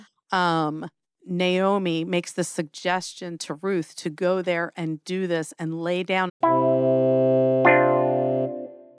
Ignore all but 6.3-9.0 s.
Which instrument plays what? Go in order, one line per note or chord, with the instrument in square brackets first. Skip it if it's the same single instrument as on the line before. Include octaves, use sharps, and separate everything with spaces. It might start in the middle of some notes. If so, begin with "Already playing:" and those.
[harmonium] C3 [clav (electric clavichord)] E4
[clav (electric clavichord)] C4 D4 F4